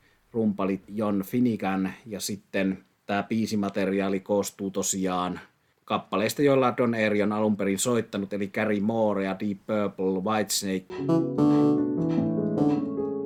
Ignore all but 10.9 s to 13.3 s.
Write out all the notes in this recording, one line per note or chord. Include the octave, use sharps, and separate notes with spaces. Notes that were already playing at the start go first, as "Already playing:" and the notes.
Already playing: F#3
C#3
E3
B3
D3 A3
B2
D4
E3
A2
G#3
D3 C#4
A3
G#4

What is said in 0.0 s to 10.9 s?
rumpalit John Finnegan ja sitten tämä biisimateriaali koostuu tosiaan kappaleista, joilla Don Airy on alun perin soittanut, eli Carrie Moore ja Deep Purple, Whitesnake,